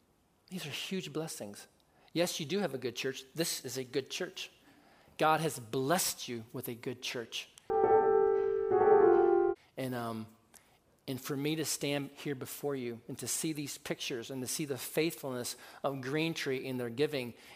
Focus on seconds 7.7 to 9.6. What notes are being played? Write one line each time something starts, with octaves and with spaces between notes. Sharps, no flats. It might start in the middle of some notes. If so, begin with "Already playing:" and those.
Already playing: G4 A4
G4 A4
F#4 G#4
G4 A4
F#4 G#4
F4 G4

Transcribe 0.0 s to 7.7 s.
These are huge blessings. Yes, you do have a good church. This is a good church. God has blessed you with a good church.